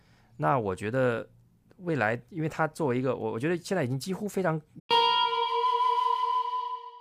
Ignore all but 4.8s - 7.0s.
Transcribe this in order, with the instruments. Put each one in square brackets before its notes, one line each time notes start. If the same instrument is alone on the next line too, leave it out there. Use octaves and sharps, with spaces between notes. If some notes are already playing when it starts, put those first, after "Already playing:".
[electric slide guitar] A#4 [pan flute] B5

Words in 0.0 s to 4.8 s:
那我觉得未来，因为它作为一个，我我觉得现在已经几乎非常